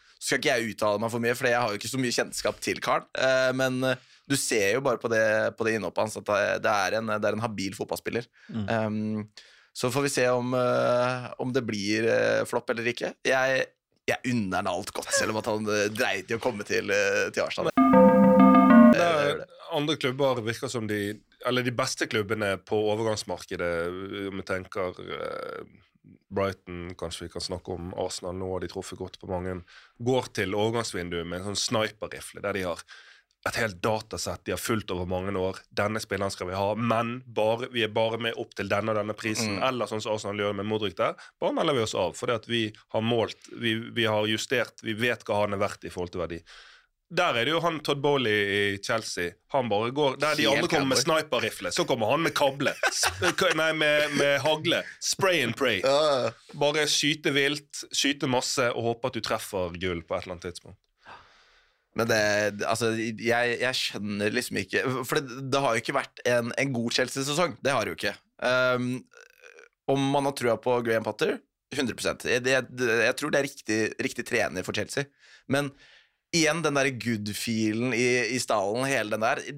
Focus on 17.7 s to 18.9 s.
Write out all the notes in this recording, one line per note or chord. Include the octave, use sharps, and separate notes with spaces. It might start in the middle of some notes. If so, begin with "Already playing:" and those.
C4
G3
G3
G3
C4
C4
A#3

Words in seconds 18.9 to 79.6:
Men det er, det. andre klubber virker som de Eller de beste klubbene på overgangsmarkedet, om vi tenker eh, Brighton, kanskje vi kan snakke om Arsenal nå, har de truffet godt på mange, går til overgangsvinduet med en sånn sniperrifle der de har et helt datasett de har fulgt over mange år. Denne spilleren skal vi ha, men bare, vi er bare med opp til denne og denne prisen. Eller sånn som Arsenal gjør med Modric der, bare melder vi oss av. Fordi at vi har målt, vi, vi har justert, vi vet hva han er verdt i forhold til verdi. Der er det jo han Todd Bowley i Chelsea. Han bare går, Der de Helt andre kommer med sniperrifle, så kommer han med kable. Nei, med, med hagle. Spray and pray. Bare skyte vilt, skyte masse og håpe at du treffer gull på et eller annet tidspunkt. Men det, altså, jeg, jeg skjønner liksom ikke For det, det har jo ikke vært en, en god Chelsea-sesong. Det har det jo ikke. Um, om man har trua på Graham Potter 100 jeg, jeg, jeg tror det er riktig, riktig trener for Chelsea. Men igjen, den der good-feelen i, i stallen, hele den der